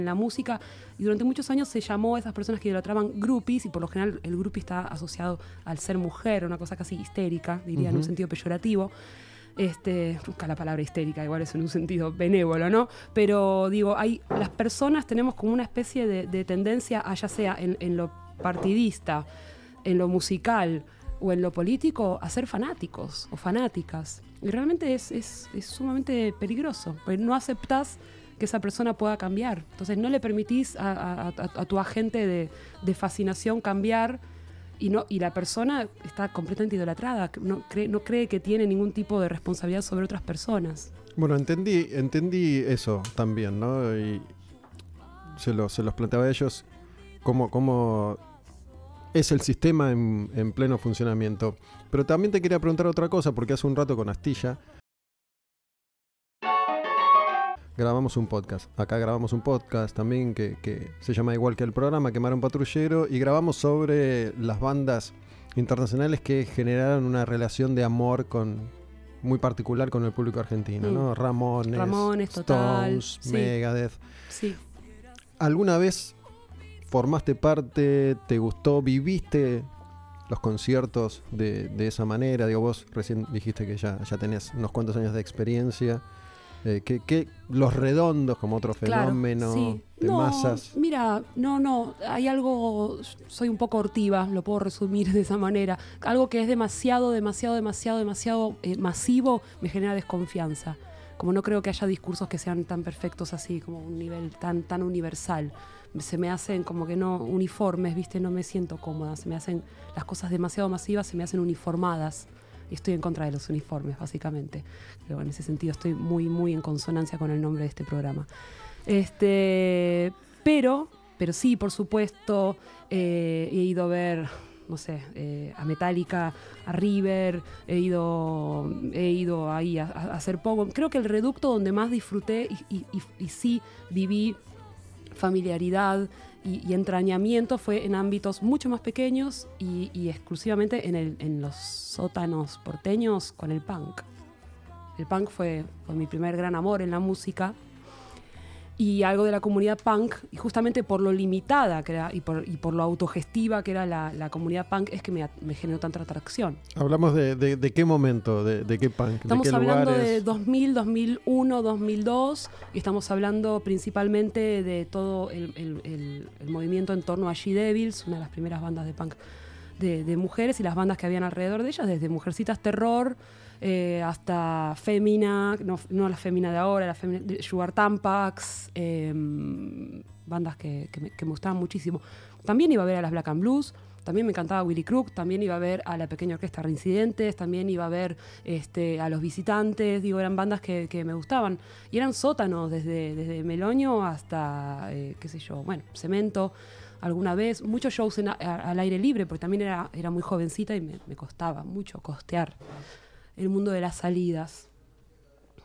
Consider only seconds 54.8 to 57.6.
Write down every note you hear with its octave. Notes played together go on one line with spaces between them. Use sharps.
A4 C#5 F#5 A5
D#4
A4 C#5 A5
C#5 A#5 C6 C#6
G#4 D#5 C#6
F#4 G#4 G5